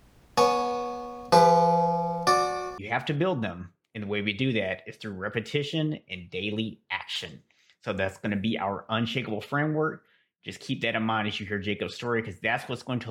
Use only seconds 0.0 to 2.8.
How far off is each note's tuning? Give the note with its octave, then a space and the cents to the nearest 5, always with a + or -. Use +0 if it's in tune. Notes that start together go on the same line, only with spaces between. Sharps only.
B3 -25 C#5 +0 G#5 +0
F3 -35 G4 +40 B4 +0
F#4 -25 D5 +0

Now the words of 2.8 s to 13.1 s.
you have to build them. And the way we do that is through repetition and daily action. So that's going to be our unshakable framework. Just keep that in mind as you hear Jacob's story, because that's what's going to